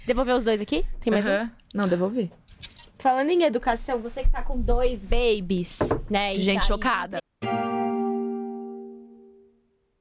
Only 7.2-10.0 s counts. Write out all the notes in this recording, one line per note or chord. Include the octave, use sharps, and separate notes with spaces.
A#3 G4 F5